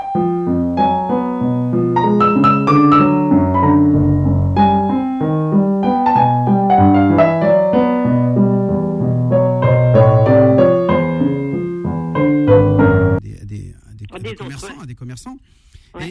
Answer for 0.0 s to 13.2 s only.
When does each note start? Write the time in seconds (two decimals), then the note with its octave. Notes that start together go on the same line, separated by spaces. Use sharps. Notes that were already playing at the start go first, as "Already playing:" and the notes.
Already playing: G5
0.15 F3
0.46 F2
0.77 F#3 G#5
1.09 B3
1.41 B2
1.73 F3
1.96 A#5
2.04 G#3
2.20 E6
2.36 C#3
2.44 E6
2.67 D3 D6
2.92 E6
2.99 F#3
3.31 F#2
3.54 B5
3.62 D3 A#5
3.93 F#1
4.25 F#2
4.56 G3 G#5
4.89 C4
5.20 D#3
5.52 G3
5.83 B3 G5
6.06 A5
6.15 B2 G#5
6.47 G3 G5
6.70 F#5
6.78 G2
6.94 F5
7.10 E3
7.18 E5
7.41 F#3 D5
7.73 B3
8.05 B2
8.36 G3
8.69 E2
9.00 B2
9.31 F#3 C#5
9.62 B1 C5
9.94 A2 C#5
10.26 C3 D5
10.58 F3 C#5
10.89 E2 C5
11.20 C#3
11.53 F3
11.84 E2
12.15 D3 C5
12.47 G#1 B4
12.78 F#2 A#4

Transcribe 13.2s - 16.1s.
des, à des, à des- À à des des autres, commerçants, ouais. à des commerçants, Ouais.